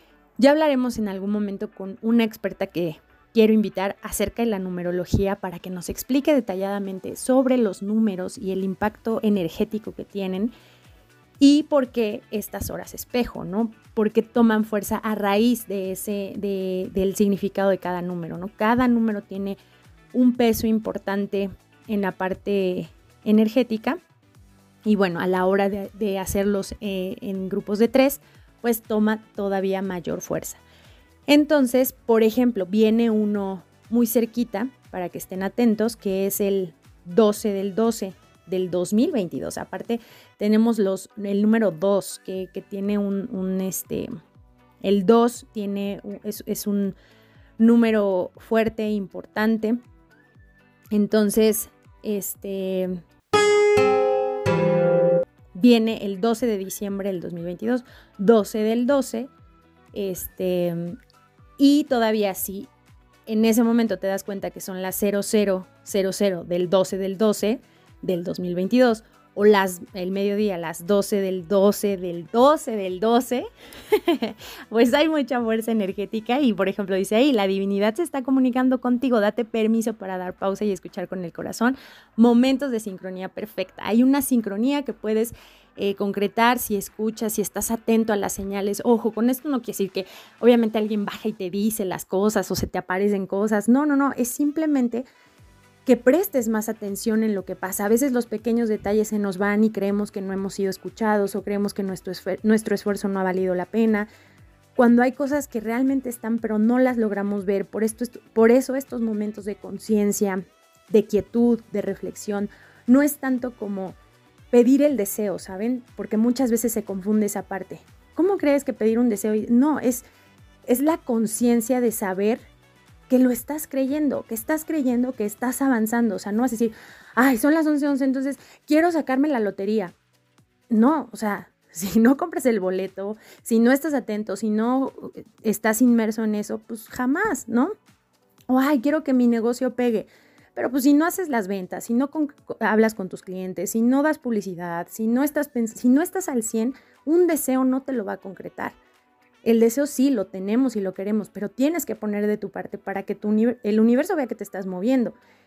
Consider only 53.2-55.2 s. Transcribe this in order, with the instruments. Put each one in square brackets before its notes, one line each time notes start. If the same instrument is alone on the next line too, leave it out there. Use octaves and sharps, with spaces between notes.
[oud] D#4 [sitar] G#4
[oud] C4
E3 F3 G3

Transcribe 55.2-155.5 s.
viene el 12 de diciembre del 2022, 12 del 12, este, y todavía sí, en ese momento te das cuenta que son las 0000 del 12 del 12 del 2022 o las, el mediodía, las 12 del 12 del 12 del 12, pues hay mucha fuerza energética y por ejemplo dice ahí, la divinidad se está comunicando contigo, date permiso para dar pausa y escuchar con el corazón, momentos de sincronía perfecta. Hay una sincronía que puedes eh, concretar si escuchas, si estás atento a las señales. Ojo, con esto no quiere decir que obviamente alguien baja y te dice las cosas o se te aparecen cosas, no, no, no, es simplemente que prestes más atención en lo que pasa. A veces los pequeños detalles se nos van y creemos que no hemos sido escuchados o creemos que nuestro, nuestro esfuerzo no ha valido la pena. Cuando hay cosas que realmente están pero no las logramos ver, por, esto, por eso estos momentos de conciencia, de quietud, de reflexión, no es tanto como pedir el deseo, ¿saben? Porque muchas veces se confunde esa parte. ¿Cómo crees que pedir un deseo? No, es, es la conciencia de saber que lo estás creyendo, que estás creyendo que estás avanzando. O sea, no vas a decir, ay, son las 11, 11, entonces quiero sacarme la lotería. No, o sea, si no compras el boleto, si no estás atento, si no estás inmerso en eso, pues jamás, ¿no? O, ay, quiero que mi negocio pegue. Pero pues si no haces las ventas, si no hablas con tus clientes, si no das publicidad, si no estás, si no estás al 100, un deseo no te lo va a concretar. El deseo sí lo tenemos y lo queremos, pero tienes que poner de tu parte para que tu el universo vea que te estás moviendo.